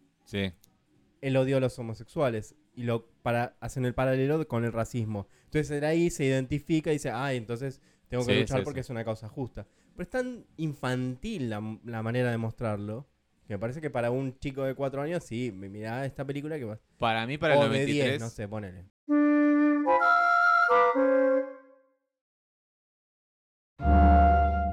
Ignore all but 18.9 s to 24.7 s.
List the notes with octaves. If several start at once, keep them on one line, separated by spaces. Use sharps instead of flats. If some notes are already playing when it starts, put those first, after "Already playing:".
D4
F4 C5 G#5 B5
F5 E6 F6
B4 F5 A#5 D6
C#4 C5
D2 G2 F#3 F5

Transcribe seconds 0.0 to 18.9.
Sí. el odio a los homosexuales. Y lo para hacen el paralelo con el racismo. Entonces él ahí se identifica y dice, ay, entonces tengo que Sí, luchar sí, porque es una causa justa. Pero es tan infantil la, la manera de mostrarlo que me parece que para un chico de cuatro años, sí, me mira esta película que va. Para mí, para o el de 93, 10, no sé, ponele.